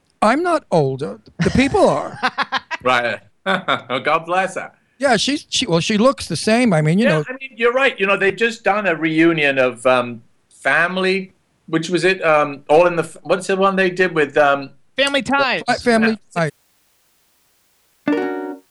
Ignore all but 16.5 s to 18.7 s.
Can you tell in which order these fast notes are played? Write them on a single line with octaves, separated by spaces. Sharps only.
D4 A#4 F#4 C#4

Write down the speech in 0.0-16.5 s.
"I'm not older. The people are." Right. God bless her. yeah, she's she. Well, she looks the same. I mean, you yeah, know, I mean, you're right. You know, they've just done a reunion of um, Family, which was it? Um, all in the what's the one they did with um, Family Ties. Family Ties.